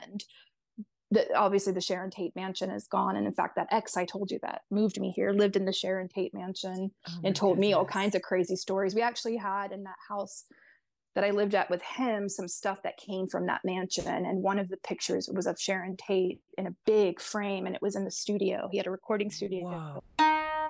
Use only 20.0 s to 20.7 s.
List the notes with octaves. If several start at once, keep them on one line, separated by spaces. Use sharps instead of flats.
D#4